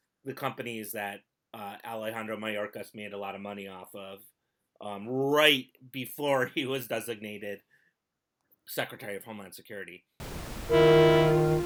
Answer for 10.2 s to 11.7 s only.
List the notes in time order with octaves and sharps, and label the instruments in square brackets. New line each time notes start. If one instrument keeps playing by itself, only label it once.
[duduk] D#3 [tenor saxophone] E4 [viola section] F4 [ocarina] A#4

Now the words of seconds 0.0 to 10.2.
the companies that uh, Alejandro Mayorkas made a lot of money off of um, right before he was designated Secretary of Homeland Security.